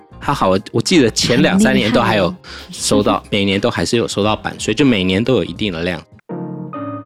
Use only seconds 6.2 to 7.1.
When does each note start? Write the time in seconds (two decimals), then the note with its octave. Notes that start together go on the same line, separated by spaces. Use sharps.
6.29 C#3 F3 F#3 A3 D#4 A#4
6.73 A2 C#4 D4 D5 D#6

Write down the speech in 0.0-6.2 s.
它好，我记得前两三年都还有收到，每年都还是有收到版税，就每年都有一定的量。